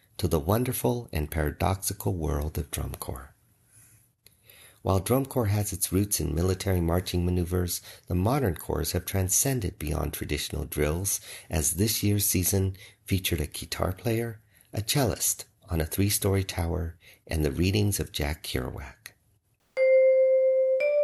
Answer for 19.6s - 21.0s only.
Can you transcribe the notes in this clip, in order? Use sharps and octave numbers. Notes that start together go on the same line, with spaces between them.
C5
D5